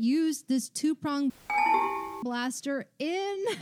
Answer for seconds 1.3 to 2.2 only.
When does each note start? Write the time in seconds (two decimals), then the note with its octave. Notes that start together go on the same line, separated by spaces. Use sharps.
1.50 G#5
1.58 A5
1.66 E4
1.74 G4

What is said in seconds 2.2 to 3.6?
blaster in